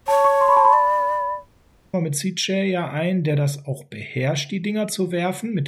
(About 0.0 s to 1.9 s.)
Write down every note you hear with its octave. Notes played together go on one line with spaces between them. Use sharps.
C#5 A5
C#6
C6
B5
A5
B5
D5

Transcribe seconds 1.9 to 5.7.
wir mit CJ ja einen, der das auch beherrscht, die Dinger zu werfen. Mit